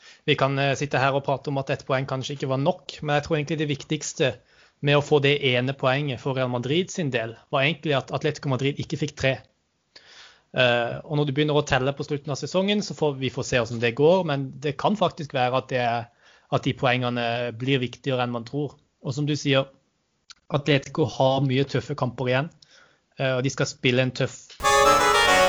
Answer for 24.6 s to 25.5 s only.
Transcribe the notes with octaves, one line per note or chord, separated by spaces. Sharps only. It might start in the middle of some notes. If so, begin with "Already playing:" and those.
G#4 C#5 D5
D3 A#3 E6
G#4 B4
A#4 D5
F#3 C#4 F#4